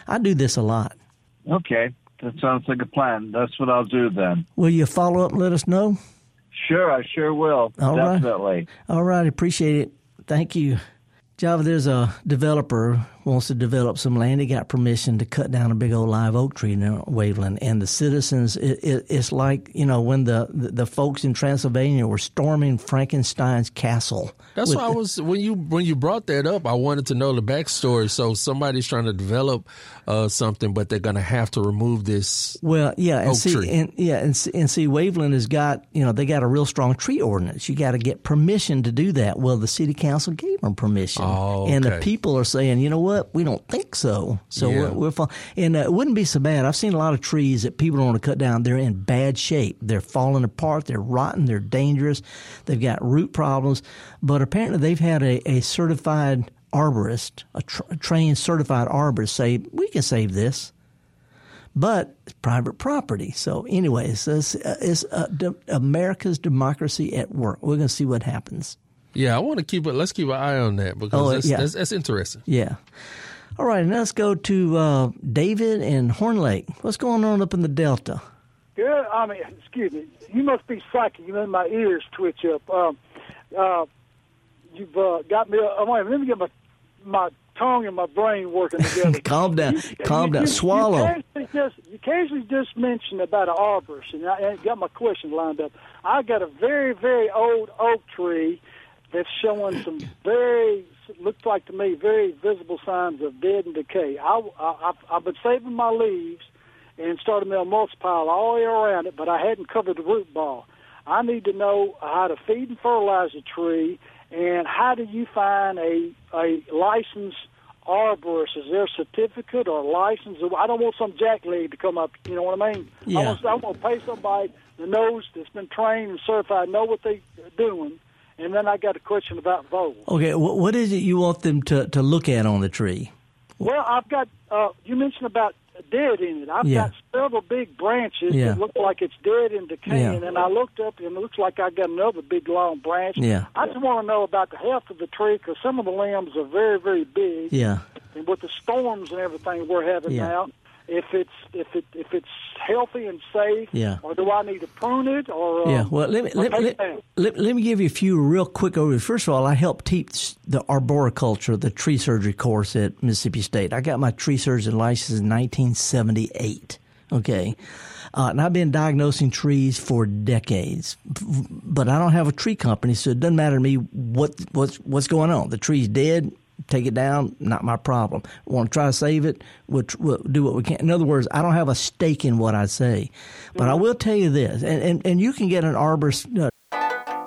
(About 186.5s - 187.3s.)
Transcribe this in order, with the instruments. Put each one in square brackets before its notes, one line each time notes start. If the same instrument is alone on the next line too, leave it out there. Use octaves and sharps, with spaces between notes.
[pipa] F3 G#3 B3 D4 B5
A5
B4
F3 B3 D4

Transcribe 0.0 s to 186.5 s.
I do this a lot. Okay, that sounds like a plan. That's what I'll do then. Will you follow up and let us know? Sure, I sure will. All right. Definitely. All right, appreciate it. Thank you. Java, there's a developer wants to develop some land. He got permission to cut down a big old live oak tree in Waveland, and the citizens. It, it, it's like you know when the, the, the folks in Transylvania were storming Frankenstein's castle. That's why I was when you when you brought that up. I wanted to know the backstory. So somebody's trying to develop uh, something, but they're going to have to remove this. Well, yeah, and see, tree. and yeah, and, and see, Waveland has got you know they got a real strong tree ordinance. You got to get permission to do that. Well, the city council gave them permission, Oh, and the people are saying, you know what, we don't think so. So Yeah. we're, we're. And uh, it wouldn't be so bad. I've seen a lot of trees that people don't want to cut down. They're in bad shape. They're falling apart. They're rotten. They're dangerous. They've got root problems. But apparently, they've had a, a certified arborist, a, tr- a trained certified arborist, say we can save this but it's private property. So, anyways, it's, it's uh, de- America's democracy at work. We're going to see what happens. Yeah, I want to keep it. Let's keep an eye on that because Oh, that's, yeah. that's, that's interesting. Yeah. All right, and let's go to uh, David and Horn Lake. What's going on up in the Delta? Yeah, I mean, excuse me. You must be psychic. You made my ears twitch up. Um, uh, you've uh, got me. Uh, wait, let me get my my tongue and my brain working together. Calm down. You- Calm you- down. you- Swallow. You occasionally just, you occasionally just mentioned about an arborist, and I, I got my question lined up. I got a very, very old oak tree that's showing some very looks like to me very visible signs of dead and decay. I, I, I've, I've been saving my leaves and a mulch pile all the way around it, but I hadn't covered the root ball. I need to know how to feed and fertilize a tree, and how do you find a a licensed arborist? Is there a certificate or license? I don't want some jackleg to come up. You know what I mean? I Yeah. want, I want to pay somebody that knows that's been trained and certified, know what they're doing. And then I got a question about voles. Okay, what, what is it you want them to, to look at on the tree? Well, I've got. Uh, you mentioned about dead in it. I've Yeah. got several big branches Yeah. that look like it's dead and decaying, Yeah. and I looked up and it looks like I got another big long branch. Yeah. I just want to know about the health of the tree because some of the limbs are very, very big. Yeah. And with the storms and everything we're having Yeah. now, if it's if it if it's healthy and safe, Yeah. or do I need to prune it or uh, Yeah, well, let me let, let, let, let me give you a few real quick overviews. First of all, I helped teach the arboriculture, the tree surgery course at Mississippi State. I got my tree surgeon license in 1978. Okay. Uh, and I've been diagnosing trees for decades, but I don't have a tree company, so it doesn't matter to me what what's what's going on. The tree's dead, take it down, not my problem. Want to try to save it, we'll, tr- we'll do what we can. In other words, I don't have a stake in what I say, but I will tell you this, and, and, and you can get an arborist uh,